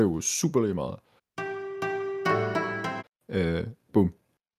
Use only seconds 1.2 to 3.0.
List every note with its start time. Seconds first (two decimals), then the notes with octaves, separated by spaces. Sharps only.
1.38 G4
1.82 G4
2.25 A2 G3 F#4
2.55 E4
2.84 C4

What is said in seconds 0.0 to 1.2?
det jo super lige meget.